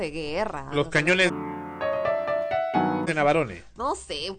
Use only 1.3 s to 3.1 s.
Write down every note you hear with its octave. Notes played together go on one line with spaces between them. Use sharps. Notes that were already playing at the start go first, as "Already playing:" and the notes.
Already playing: F2 D3 F#3 A3
C#5 D#5
D#5
D5 E5
D5 E5
E5 F#5
G2 D#3 F#3 B3 F#5 G#5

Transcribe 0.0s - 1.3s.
de guerra. Los no sé, cañones